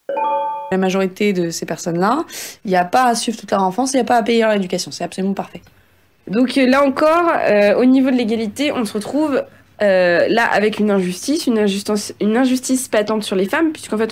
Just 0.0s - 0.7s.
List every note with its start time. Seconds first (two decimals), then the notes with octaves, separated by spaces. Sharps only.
0.09 C#5
0.17 A5
0.24 D6